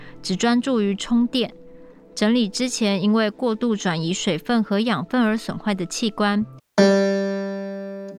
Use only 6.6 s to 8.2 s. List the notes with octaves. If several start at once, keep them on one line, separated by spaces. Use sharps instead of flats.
G3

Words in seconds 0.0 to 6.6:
只专注于充电、整理之前因为过度转移水分和养分而损坏的器官，